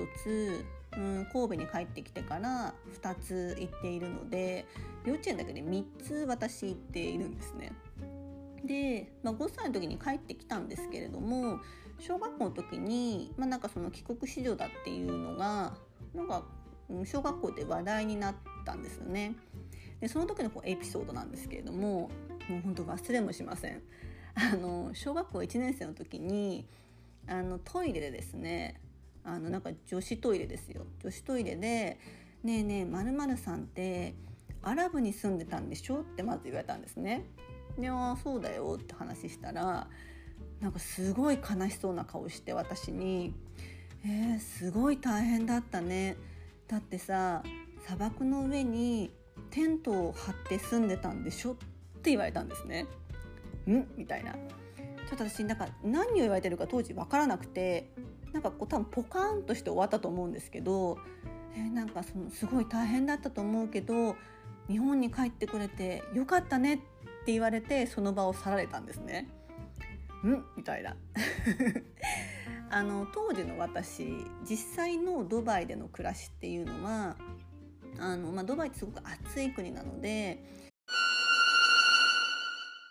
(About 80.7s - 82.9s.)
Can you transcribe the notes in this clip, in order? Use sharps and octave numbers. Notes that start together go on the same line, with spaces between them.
F6 F#6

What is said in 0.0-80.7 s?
つ うん神戸に帰ってきてから2つ行っているので 幼稚園だけで3つ私行っているんですね。で、まあ、5歳の時に帰ってきたんですけれども 小学校の時に、まあ、なんかその帰国子女だっていうのがなんか小学校で話題になったんですよね。でその時のこうエピソードなんですけれどももう本当忘れもしません。あの小学校1年生の時に あのトイレでですねあのなんか女子トイレですよ女子トイレで「ねえねえまるさんってアラブに住んでたんでしょ?」ってまず言われたんですね。で「ああそうだよ」って話したらなんかすごい悲しそうな顔して私に「えー、すごい大変だったね」だってさ砂漠の上にテントを張って住んでたんでしょって言われたんですね。ん？みたいな。ちょっと私なんか何を言われてるか当時分からなくてなんかこう多分ポカーンとして終わったと思うんですけど、えー、なんかそのすごい大変だったと思うけど日本に帰ってくれてよかったねって言われてその場を去られたんですね。ん？みたいなあの当時の私実際のドバイでの暮らしっていうのはあの、まあ、ドバイってすごく暑い国なので